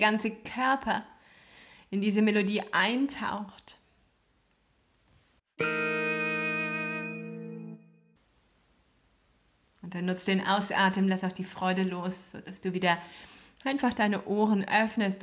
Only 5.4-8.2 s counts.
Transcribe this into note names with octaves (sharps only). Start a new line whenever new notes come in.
E3 A3 D#4 A#4 F6 D#7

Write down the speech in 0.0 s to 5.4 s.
ganze Körper in diese Melodie eintaucht.